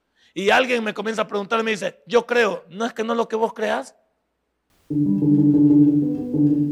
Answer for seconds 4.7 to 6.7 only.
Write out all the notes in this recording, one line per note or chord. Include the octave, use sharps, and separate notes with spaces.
D3
G3
D3
D3
D3
D3
D3
B3
B3
D3
D3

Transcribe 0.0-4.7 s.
Y alguien me comienza a preguntar y me dice, yo creo, no es que no es lo que vos creas.